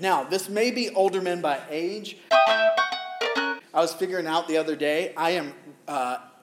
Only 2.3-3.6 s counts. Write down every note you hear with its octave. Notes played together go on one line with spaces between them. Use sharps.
E5 G5 C#6 D#6
A3 E4 E5 G6
F#5 C#6 G6
F#5
A#4 B4 D5
C#4 A#4 F#6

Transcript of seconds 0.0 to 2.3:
Now, this may be older men by age.